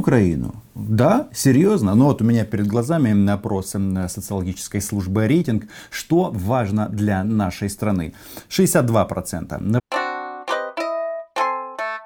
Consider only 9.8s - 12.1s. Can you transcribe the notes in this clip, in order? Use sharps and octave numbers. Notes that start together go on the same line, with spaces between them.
C4 D4 F#4
C4 G4 B4 D#5
E4 D#5
C4 A4 G#5 C6
A3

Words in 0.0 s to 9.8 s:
Украину? Да, серьезно. Но вот у меня перед глазами опрос социологической службы рейтинг, что важно для нашей страны. 62%